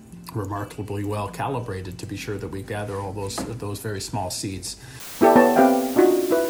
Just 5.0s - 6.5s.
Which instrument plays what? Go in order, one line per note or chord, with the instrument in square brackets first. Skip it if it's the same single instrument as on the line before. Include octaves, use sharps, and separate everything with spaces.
[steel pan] B3 E4 G4 A4 D5
B3 C#5 A5
C4 G4 B4 E5 F5 G5
D4 D#4 F4 F#4
E4 B4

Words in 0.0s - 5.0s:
remarkably well calibrated to be sure that we gather all those those very small seeds.